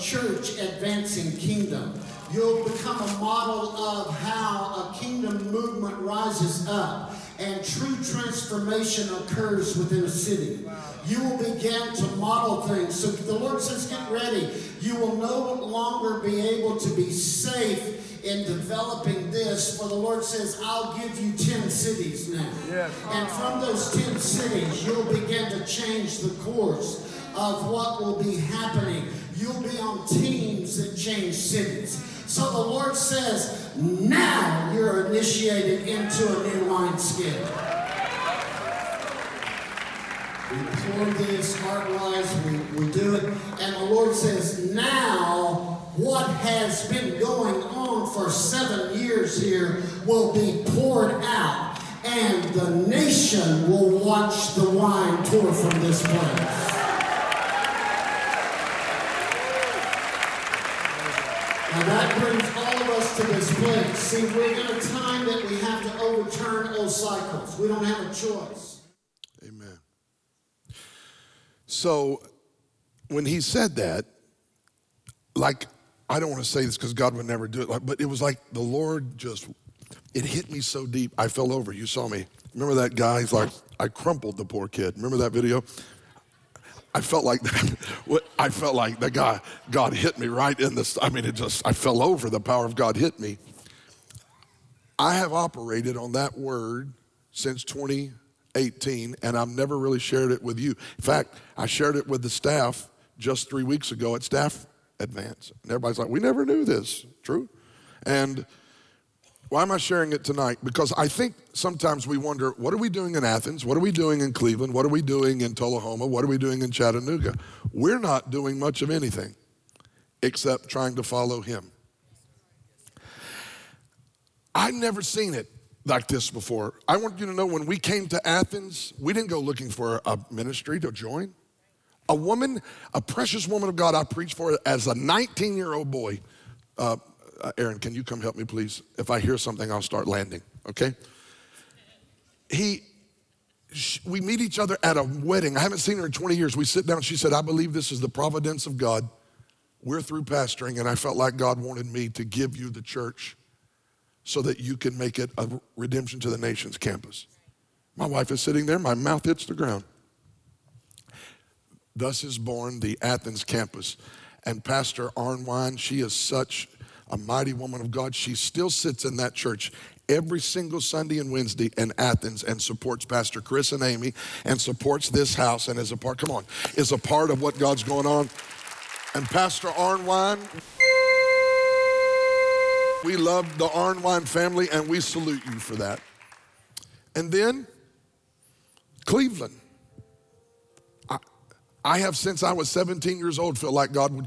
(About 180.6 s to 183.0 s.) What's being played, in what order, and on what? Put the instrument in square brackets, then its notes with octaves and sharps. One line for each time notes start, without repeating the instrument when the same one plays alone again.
[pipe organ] C5 [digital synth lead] C7